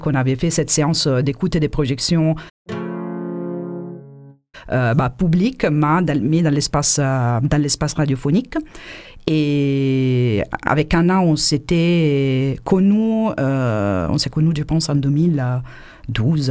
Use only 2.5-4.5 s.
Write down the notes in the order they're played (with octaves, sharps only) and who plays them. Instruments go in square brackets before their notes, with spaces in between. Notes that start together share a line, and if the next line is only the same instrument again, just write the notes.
[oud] C#3 A3 [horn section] F3